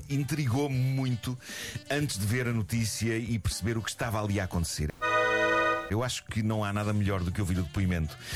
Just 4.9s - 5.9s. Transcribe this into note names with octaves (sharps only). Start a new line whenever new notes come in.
A2 B4 D#5 D#6